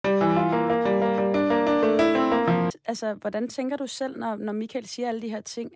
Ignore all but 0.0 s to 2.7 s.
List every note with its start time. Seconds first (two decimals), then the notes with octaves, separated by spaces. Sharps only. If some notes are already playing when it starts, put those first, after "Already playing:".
0.04 G3
0.21 E3
0.37 F4
0.52 A#3
0.70 A#3
0.85 G3
1.02 A#3
1.18 G3
1.34 D4
1.50 A#3
1.67 D4
1.83 A3
1.99 E4
2.15 C4
2.31 A#3
2.48 F3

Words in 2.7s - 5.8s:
altså, hvordan tænker du selv, når, når Michael siger alle de her ting?